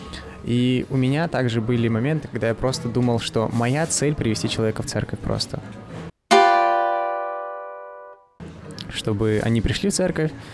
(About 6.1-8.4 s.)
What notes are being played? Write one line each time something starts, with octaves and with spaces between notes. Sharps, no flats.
F4 G4 B4 D5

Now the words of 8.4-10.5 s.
Чтобы они пришли в церковь,